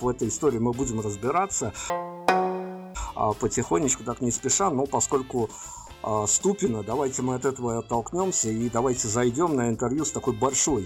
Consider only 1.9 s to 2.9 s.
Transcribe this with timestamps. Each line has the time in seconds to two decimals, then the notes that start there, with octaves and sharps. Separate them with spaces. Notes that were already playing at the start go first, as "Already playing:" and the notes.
Already playing: F3
2.28 F#3